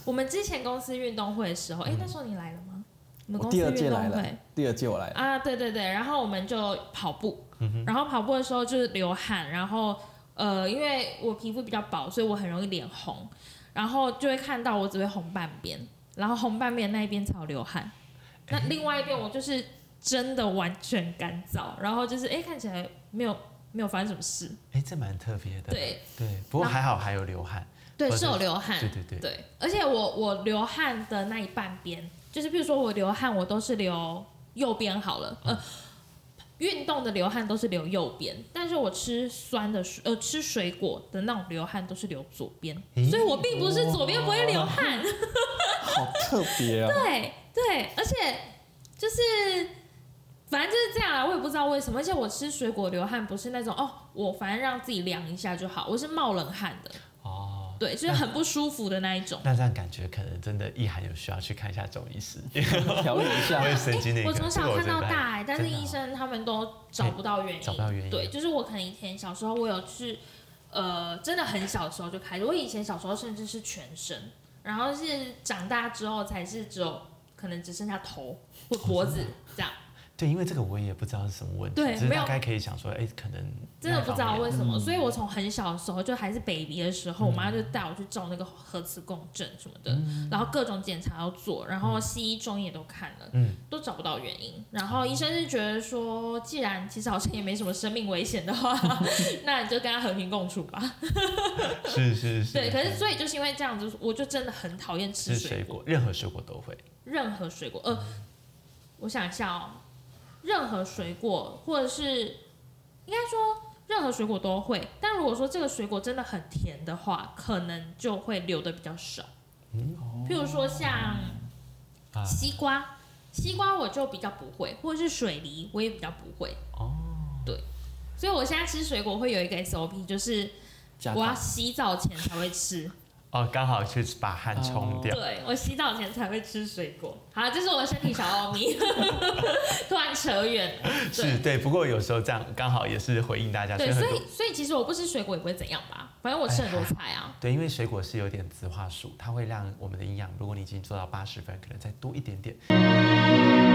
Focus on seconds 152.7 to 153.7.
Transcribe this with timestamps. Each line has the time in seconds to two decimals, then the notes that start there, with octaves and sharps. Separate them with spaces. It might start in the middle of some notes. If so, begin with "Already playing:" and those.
Already playing: A#2 F#3 D#4
153.29 B2 F#3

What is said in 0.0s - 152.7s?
我们之前公司运动会的时候，哎，那时候你来了吗？我们公司运动会，第二届我来了啊，对对对。然后我们就跑步，然后跑步的时候就是流汗，然后呃，因为我皮肤比较薄，所以我很容易脸红，然后就会看到我只会红半边，然后红半边那一边才有流汗，那另外一边我就是真的完全干燥，然后就是哎看起来没有没有发生什么事，哎，这蛮特别的，对对，不过还好还有流汗。对，是有流汗。对对对。对，而且我我流汗的那一半边，就是比如说我流汗，我都是流右边好了。呃，运动的流汗都是流右边，但是我吃酸的水，呃，吃水果的那种流汗都是流左边，所以我并不是左边不会流汗。好特别啊！对对，而且就是。反正就是这样啊，我也不知道为什么，而且我吃水果流汗不是那种哦，我反正让自己凉一下就好，我是冒冷汗的，哦，对，就是很不舒服的那一种。那这样感觉可能真的意涵有需要去看一下中医师，调理一下我。神经那个。我从小看到大、欸，但是医生他们都找不到原因，找不到原因对，就是我可能以前小时候我有去，呃，真的很小的时候就开始，我以前小时候甚至是全身，然后是长大之后才是只有可能只剩下头或脖子这样。对，因为这个我也不知道是什么问题，只是大概可以想说，哎，可能真的不知道为什什么，所以我从很小的时候就还是 baby 的时候，我妈就带我去照那个核磁共振什么的，然后各种检查要做，然后西医、中医也都看了，嗯都找不到原因。然后医生是觉得说，既然其实好像也没什么生命危险的话，那你就跟他和平共处吧。是是是，对，可是所以就是因为这样子，我就真的很讨厌吃水果，吃水果，任何水果都会。任何水果。呃，我想一下哦，任何水果或者是应该说任何水果都会，但如果说这个水果真的很甜的话，可能就会留的比较少。譬如说像啊西瓜，西瓜我就比较不会，或者是水梨我也比较不会。哦，对 所以我现在吃水果会有一个 SOP，就是 我要洗澡前才会吃。哦，刚好去把汗冲掉。对我洗澡前才会吃水果。好，这是我的身体小奥秘。突然扯远了，是对，不过有时候这样刚好也是回应大家，对，所以所以其实我不吃水果也不会怎样吧，反正我吃很多菜啊。对，因为水果是有点植化素，它会让我们的营养，如果你已经做到八十分，可能再多一点点，